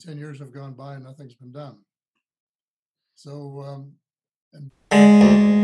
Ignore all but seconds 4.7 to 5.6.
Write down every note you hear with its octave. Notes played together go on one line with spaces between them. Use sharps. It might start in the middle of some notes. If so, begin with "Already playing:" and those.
D3 G#3
D2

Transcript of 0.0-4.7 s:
10 years have gone by and nothing's been done. So, um, and